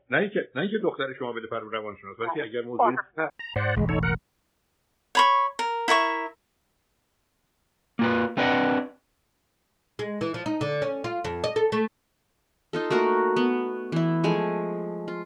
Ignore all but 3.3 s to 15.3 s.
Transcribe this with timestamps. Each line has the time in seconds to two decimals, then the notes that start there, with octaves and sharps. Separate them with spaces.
3.39 A#5
3.56 G#2 C5 D5 F#5
3.77 E1 A1 G#3
3.89 D#4 A4 C#5
4.03 A#4 F#5
5.15 C#5 B5 C#6
5.59 A#4
5.88 E4 A#4 E5 C#6
7.99 A#3 F4 B4
8.37 A3 C4 D4 B4 D#5 F#5
9.99 G#3
10.21 E3
10.34 F3
10.46 D#4
10.61 D3
10.82 C#4
11.04 F4
11.25 F2
11.44 D#5
11.56 A4
11.72 A3
12.73 D#4 F4 A4
12.90 A3 A#3 F#4 A#4
13.36 B3
13.92 E3 E4
14.24 F3 G#3 A3 G#5
15.08 F4